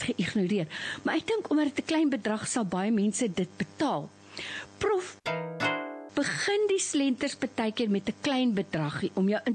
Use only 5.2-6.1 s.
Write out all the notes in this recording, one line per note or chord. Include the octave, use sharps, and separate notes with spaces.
E3 D#4 E4 A#4 F5 A#5
D4 E4 F#4 G#4 A#4 C5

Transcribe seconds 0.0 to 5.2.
geïgnoreer. Maar ek dink omdat dit 'n klein bedrag sal baie mense dit betaal prof